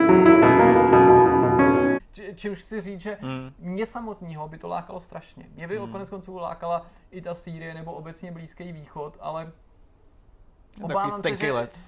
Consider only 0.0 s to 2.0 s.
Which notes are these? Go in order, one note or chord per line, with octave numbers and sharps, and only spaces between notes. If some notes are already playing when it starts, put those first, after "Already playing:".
Already playing: E4
F#3
E4
B2
A#3
B2
B2
B2
B2
B2
C#4
B2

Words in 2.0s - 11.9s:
Či, čímž chci říct, že hmm. mě samotného by to lákalo strašně. Mě by hmm. konec konců lákala i ta Sýrie nebo obecně Blízký východ, ale Obávám se, že, let.